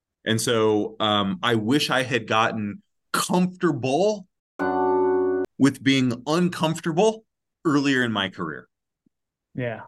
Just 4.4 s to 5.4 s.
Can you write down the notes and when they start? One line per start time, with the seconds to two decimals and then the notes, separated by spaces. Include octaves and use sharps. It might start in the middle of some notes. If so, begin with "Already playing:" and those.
4.59 F#2 D4 F#5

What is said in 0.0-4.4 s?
And so um, I wish I had gotten comfortable